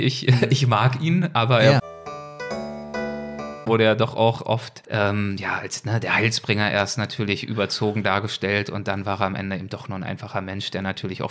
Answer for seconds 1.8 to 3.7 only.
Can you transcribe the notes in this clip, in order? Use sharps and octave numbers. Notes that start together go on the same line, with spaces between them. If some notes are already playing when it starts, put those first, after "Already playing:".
Already playing: E2 D5
D3
B4
D2 C#5
D2 B4
D3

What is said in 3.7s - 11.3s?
wurde ja doch auch oft ähm, ja als ne, der Heilsbringer erst natürlich überzogen dargestellt und dann war er am Ende eben doch nur ein einfacher Mensch, der natürlich auch